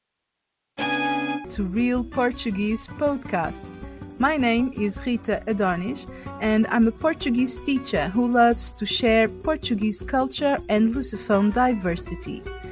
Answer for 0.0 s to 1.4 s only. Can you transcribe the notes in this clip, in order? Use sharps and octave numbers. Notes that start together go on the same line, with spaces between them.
C#3 B3 D4 G#5